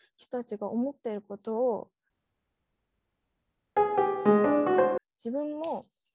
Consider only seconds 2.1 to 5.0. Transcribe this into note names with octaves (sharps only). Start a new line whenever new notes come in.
G#4
G4
G#3
D4
F#4
C5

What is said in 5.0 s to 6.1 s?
自分も